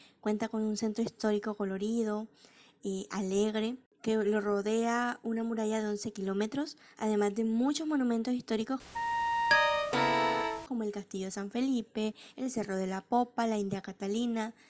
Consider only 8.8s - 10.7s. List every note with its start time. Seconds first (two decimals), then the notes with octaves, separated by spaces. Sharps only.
8.96 A#5
9.51 D5 D#5 G#6
9.93 C#3 A#3 B3 E4 A4 A#5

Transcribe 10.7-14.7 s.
como el Castillo San Felipe, el Cerro de la Popa, la India Catalina,